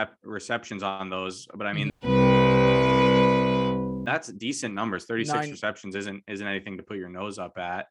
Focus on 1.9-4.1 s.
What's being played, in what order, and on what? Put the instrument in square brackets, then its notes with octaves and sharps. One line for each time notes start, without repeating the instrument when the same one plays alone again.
[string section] C2 B4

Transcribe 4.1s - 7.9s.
that's decent numbers. 36 nine, receptions isn't isn't anything to put your nose up at.